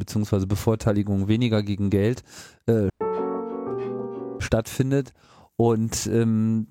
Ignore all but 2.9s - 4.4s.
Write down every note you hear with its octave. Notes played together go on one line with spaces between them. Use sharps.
F#3 A4
A#3 C#4 F#4
A#3
C#4 F#4 B4
B2 G4
G#3 B3
A#3
C#4 F#4 B4